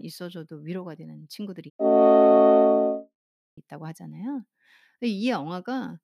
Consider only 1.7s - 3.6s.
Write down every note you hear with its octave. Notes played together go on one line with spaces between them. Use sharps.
A3 C#4 F#4 D#5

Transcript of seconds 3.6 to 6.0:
있다고 하잖아요. 이 영화가